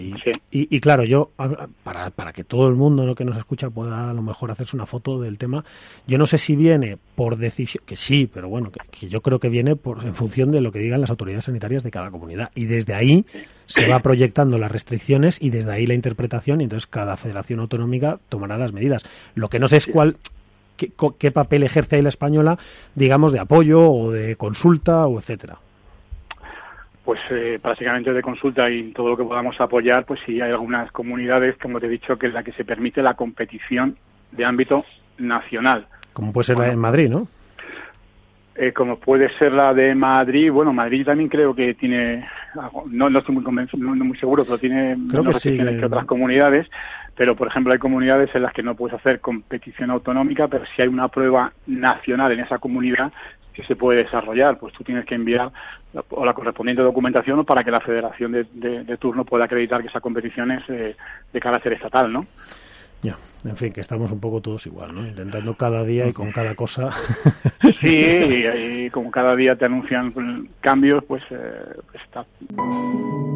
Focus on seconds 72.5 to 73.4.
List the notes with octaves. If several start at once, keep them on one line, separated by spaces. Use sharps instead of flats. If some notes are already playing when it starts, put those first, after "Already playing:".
Already playing: G#3
B3 B5
D4
G#3
D3